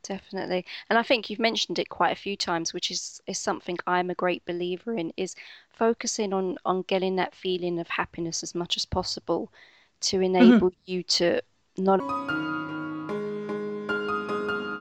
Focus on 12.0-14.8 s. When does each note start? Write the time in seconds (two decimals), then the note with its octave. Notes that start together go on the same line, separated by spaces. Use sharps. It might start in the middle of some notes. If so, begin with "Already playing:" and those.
Already playing: C#4 B5 C#6
12.09 D#6
12.29 D#3 F6
12.69 D#3
13.09 G#3
13.49 G#3
13.89 G#3 F6
14.08 D#6
14.29 G#3 D#6
14.49 F6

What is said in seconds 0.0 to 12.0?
definitely. And I think you've mentioned it quite a few times, which is, is something I'm a great believer in, is focusing on, on getting that feeling of happiness as much as possible to mm-hmm. enable mm-hmm. you to not